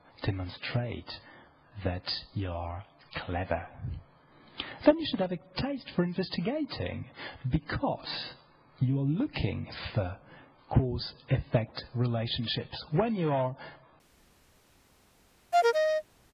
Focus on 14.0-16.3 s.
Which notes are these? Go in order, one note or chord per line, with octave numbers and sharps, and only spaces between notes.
F5
A#4
D#5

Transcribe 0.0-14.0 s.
demonstrate that you are clever. Then you should have a taste for investigating because you are looking for cause effect relationships. When you are